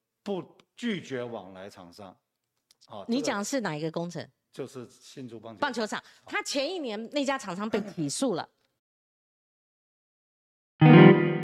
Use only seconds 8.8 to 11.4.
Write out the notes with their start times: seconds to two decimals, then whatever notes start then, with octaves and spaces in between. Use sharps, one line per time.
10.81 D#3
10.85 B3
10.89 A#3
10.93 F3
10.97 G3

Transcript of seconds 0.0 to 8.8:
不拒绝往来厂商。哦，你讲是哪一个工程？就是新竹棒球棒球场，他前一年那家厂商被起诉了，